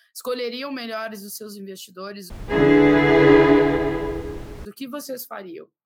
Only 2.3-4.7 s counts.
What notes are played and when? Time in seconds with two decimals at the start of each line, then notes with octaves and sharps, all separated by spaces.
2.48 D3 E4 G#4 B4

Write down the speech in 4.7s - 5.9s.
O que vocês fariam?